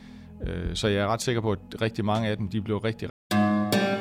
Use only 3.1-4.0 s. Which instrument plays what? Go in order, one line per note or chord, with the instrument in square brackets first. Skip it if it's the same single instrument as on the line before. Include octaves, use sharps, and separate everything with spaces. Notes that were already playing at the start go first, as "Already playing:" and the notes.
[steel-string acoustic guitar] G#2
G3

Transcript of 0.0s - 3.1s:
Øh, så jeg er ret sikker på, at rigtig mange af dem de blev rigtig,